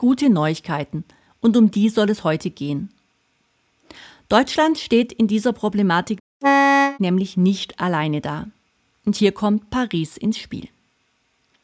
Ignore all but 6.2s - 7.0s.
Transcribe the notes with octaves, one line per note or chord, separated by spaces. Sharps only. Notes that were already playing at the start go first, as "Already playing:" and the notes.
C#4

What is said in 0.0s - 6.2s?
gute Neuigkeiten und um die soll es heute gehen. Deutschland steht in dieser Problematik